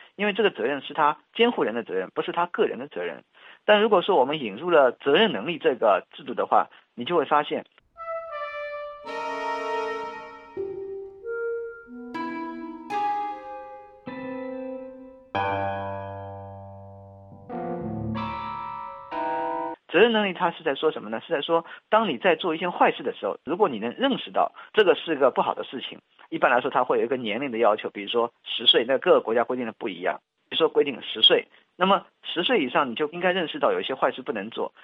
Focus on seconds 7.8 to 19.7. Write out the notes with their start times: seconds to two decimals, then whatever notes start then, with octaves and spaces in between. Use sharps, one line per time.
7.97 E5
8.30 D5
9.05 A3 C#4 A4 A#4 D#5 A#5
10.57 G4
11.23 A#4
11.87 B3
12.14 E4
12.59 D#4
12.90 G4 G#4 G#5
13.31 C5
14.07 C4 B4 A5
15.35 G2 G5 G#5
17.49 F3 A#3 B3
17.81 D2 A2
18.15 C#5 A#5 B5 D6 E6
19.11 D#4 E4 B4 G5 A#5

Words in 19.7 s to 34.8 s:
责任能力，他是在说什么呢？是在说，当你在做一件坏事的时候，如果你能认识到这个是个不好的事情，一般来说，他会有一个年龄的要求，比如说十岁，那各个国家规定的不一样。比如说规定十岁，那么十岁以上你就应该认识到有一些坏事不能做。